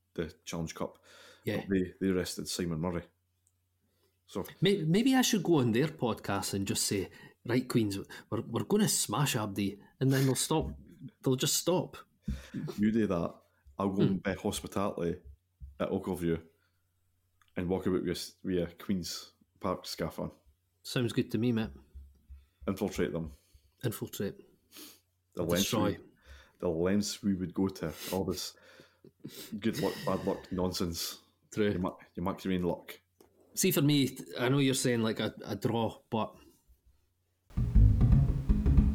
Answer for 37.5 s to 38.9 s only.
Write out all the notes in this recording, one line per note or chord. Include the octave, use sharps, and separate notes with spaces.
A#1
G#1
D2
A#2
C#3
C#4
G#3
C#2
G#3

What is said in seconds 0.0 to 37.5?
the Challenge Cup. yeah, They, they rested Simon Murray. So, maybe, maybe I should go on their podcast and just say, right, Queens, we're, we're going to smash Abdi, and then they'll stop. They'll just stop. you do that, I'll go hmm. and buy hospitality at Ochilview and walk about with, with a Queen's Park scarf on. Sounds good to me, mate. Infiltrate them. Infiltrate. The lengths, Destroy. we, the lengths we would go to. All this good luck, bad luck nonsense. True. You, ma- you your luck. See, for me, I know you're saying like a, a draw, but